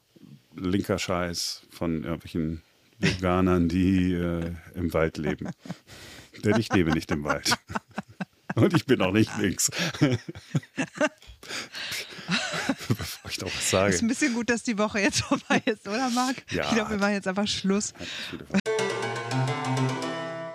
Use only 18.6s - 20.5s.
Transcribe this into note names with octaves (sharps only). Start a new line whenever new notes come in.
A3
G3
A#2
A#2
A#2
C3
D3
C3
C3
E3
E3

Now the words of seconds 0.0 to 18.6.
linker Scheiß von irgendwelchen Veganern, die äh, im Wald leben. Denn ich lebe nicht im Wald. Und ich bin auch nicht links. Bevor ich doch was sage. Ist ein bisschen gut, dass die Woche jetzt vorbei ist, oder Marc? Ja. Ich glaube, wir machen jetzt einfach Schluss.